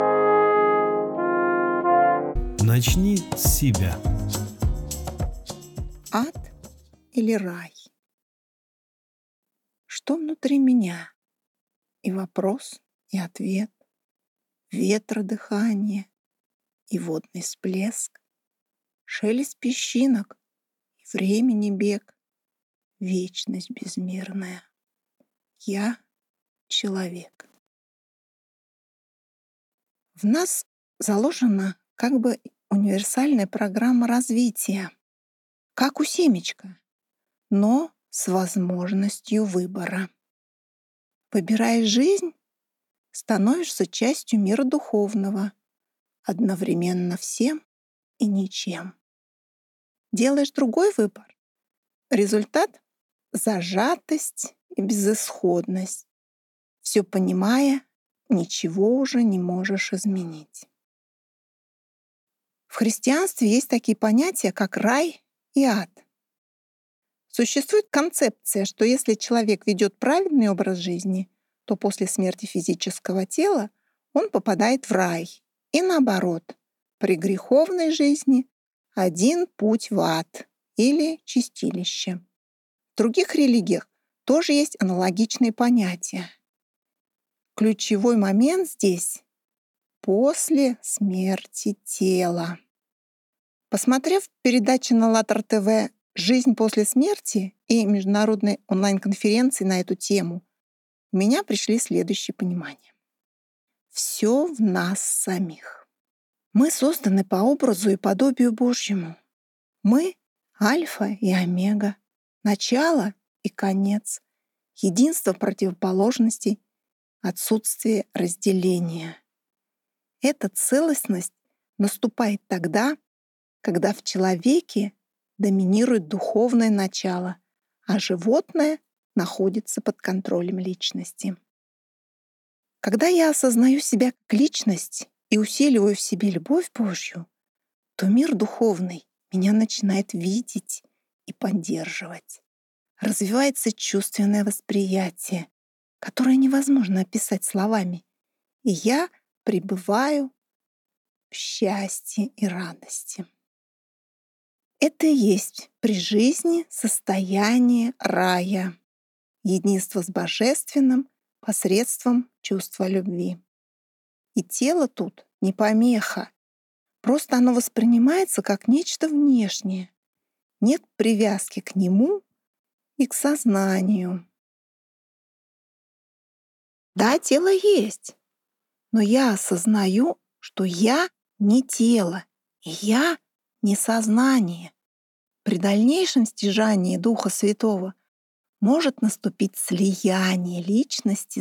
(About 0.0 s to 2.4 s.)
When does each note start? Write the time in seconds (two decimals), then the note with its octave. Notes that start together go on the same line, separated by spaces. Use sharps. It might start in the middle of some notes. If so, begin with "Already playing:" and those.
Already playing: G#2 D#3 G#3 C4 G#4
0.52 F2 D#3 G#3 C4
1.18 F4
1.83 G2 D3 F3 C4 F4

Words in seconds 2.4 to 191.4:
«Начни с себя». Ад или рай? Что внутри меня? И вопрос, и ответ, ветродыхание и водный всплеск, шелест песчинок и времени бег, вечность безмерная. Я человек. В нас заложена как бы универсальная программа развития, как у семечка, но с возможностью выбора. Выбирая жизнь, становишься частью мира духовного, одновременно всем и ничем. Делаешь другой выбор. Результат— зажатость и безысходность. Все понимая, ничего уже не можешь изменить. В христианстве есть такие понятия, как рай и ад. Существует концепция, что если человек ведет правильный образ жизни, то после смерти физического тела он попадает в рай. И наоборот, при греховной жизни один путь в ад или чистилище. В других религиях тоже есть аналогичные понятия. Ключевой момент здесь— после смерти тела. Посмотрев передачи на ЛАТР ТВ «Жизнь после смерти» и международной онлайн-конференции на эту тему, у меня пришли следующие понимания. Все в нас самих. Мы созданы по образу и подобию Божьему. Мы— альфа и омега, начало и конец, единство противоположностей, отсутствие разделения. Эта целостность наступает тогда, когда в человеке доминирует духовное начало, а животное находится под контролем личности. Когда я осознаю себя как личность и усиливаю в себе любовь Божью, то мир духовный меня начинает видеть и поддерживать развивается чувственное восприятие, которое невозможно описать словами. И я пребываю в счастье и радости. Это и есть при жизни состояние рая, единство с Божественным посредством чувства любви. И тело тут не помеха, просто оно воспринимается как нечто внешнее. Нет привязки к нему и к сознанию. Да, тело есть, но я осознаю, что я не тело, и я не сознание. При дальнейшем стяжании Духа Святого может наступить слияние личности